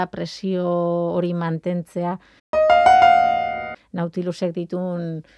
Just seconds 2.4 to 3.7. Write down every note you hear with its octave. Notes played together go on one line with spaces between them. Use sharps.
D#5
F5
F#5
F5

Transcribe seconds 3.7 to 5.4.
nautilusek ditun